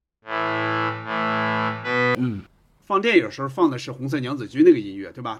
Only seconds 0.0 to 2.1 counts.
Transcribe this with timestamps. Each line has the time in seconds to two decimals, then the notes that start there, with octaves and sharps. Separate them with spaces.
0.25 A2 E3
1.04 A2 E3
1.84 B2 B4